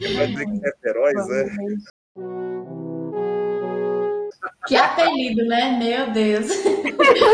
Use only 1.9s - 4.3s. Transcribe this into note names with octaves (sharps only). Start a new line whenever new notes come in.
B2 F#3 F#4
C3 E3
B2 F#3 G#4
B2 F#3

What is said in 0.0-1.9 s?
Vai dizer que é heróis, né?